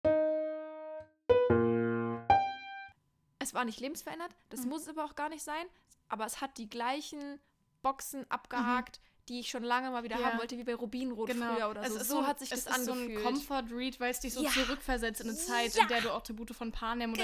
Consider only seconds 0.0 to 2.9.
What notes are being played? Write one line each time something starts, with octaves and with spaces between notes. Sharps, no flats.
D#4
B4
A#2
G5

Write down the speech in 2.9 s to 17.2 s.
es war nicht lebensverändert, das muss es aber auch gar nicht sein, aber es hat die gleichen Boxen abgehakt, die ich schon lange mal wieder ja. haben wollte, wie bei Rubinrot genau. früher oder so. so, hat sich das angefühlt. Es ist so ein Comfort-Read, weil es dich so ja. zurückversetzt in eine Zeit, ja. in der du auch Tribute von Panem genau.